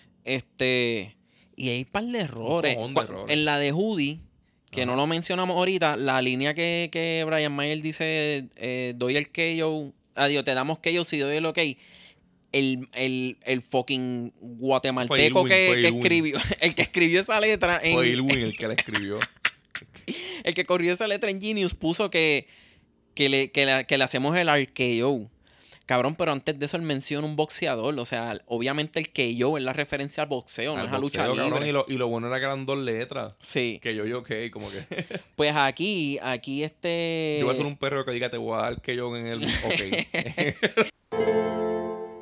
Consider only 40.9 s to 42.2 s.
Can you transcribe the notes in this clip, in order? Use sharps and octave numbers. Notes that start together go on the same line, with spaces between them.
F2 F3 A3 G#4 A4
A4